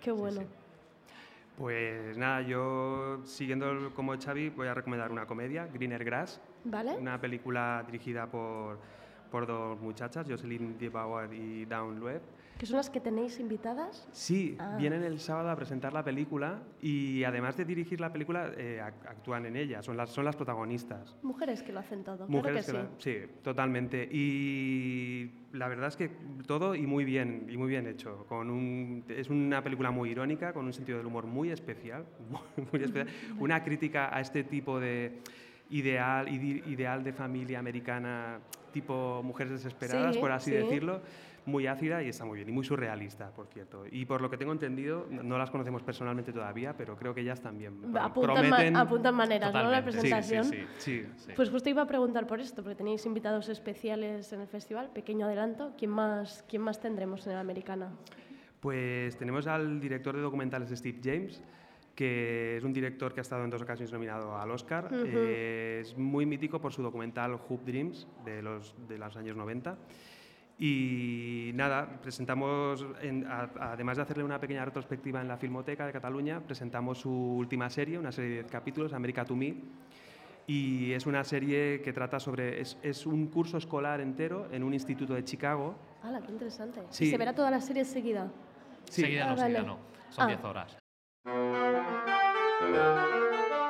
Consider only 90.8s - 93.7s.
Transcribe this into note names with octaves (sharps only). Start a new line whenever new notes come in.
B2
B3
F3
A#3
G4
A4
F2
D#3
F#4
A#3
A4
D4